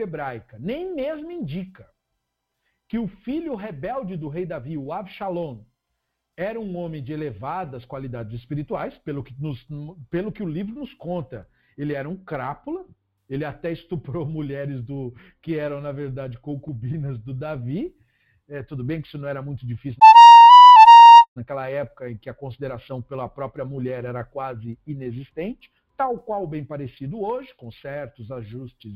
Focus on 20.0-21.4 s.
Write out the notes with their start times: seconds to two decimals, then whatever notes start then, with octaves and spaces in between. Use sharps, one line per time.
20.02 A5
20.14 A#5
20.49 B5
20.76 A5
20.86 A#5